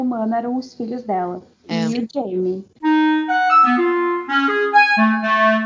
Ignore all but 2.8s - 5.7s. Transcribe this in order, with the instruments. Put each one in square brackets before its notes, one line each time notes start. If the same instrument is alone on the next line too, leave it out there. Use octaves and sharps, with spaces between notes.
[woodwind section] D#4
F#5
E6
B3
F4
C#4
G#4
G#5
A3
A3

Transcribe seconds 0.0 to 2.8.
humana eram os filhos dela. É. E o Jamie.